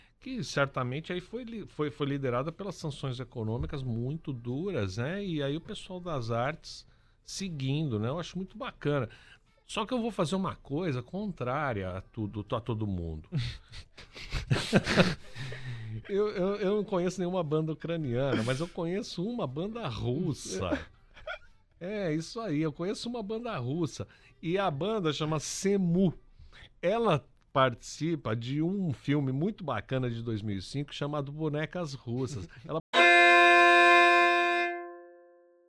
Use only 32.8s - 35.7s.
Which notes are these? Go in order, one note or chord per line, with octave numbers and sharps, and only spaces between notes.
F4 C5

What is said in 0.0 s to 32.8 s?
Que certamente aí foi, foi, foi liderada pelas sanções econômicas muito duras, né? E aí o pessoal das artes seguindo, né? Eu acho muito bacana. Só que eu vou fazer uma coisa contrária a tudo, a todo mundo. eu, eu, eu não conheço nenhuma banda ucraniana, mas eu conheço uma banda russa. É, isso aí, eu conheço uma banda russa. E a banda chama Semu. Ela participa de um filme muito bacana de 2005 chamado Bonecas Russas. Ela